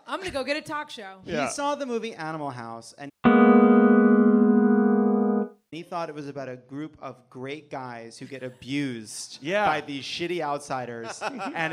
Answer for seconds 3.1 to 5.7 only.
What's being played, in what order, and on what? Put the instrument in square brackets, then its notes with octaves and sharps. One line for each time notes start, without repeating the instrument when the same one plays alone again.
[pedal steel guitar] G#3 A#3 B3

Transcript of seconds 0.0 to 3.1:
I'm going to go get a talk show. Yeah. He saw the movie Animal House and